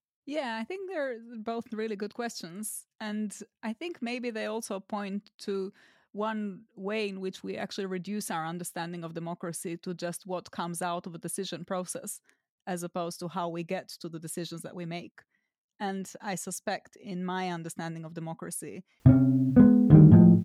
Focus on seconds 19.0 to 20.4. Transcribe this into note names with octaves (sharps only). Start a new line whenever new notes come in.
C3 C#4
G#3 B3
D2 D#3 G3
A2 F3 G#3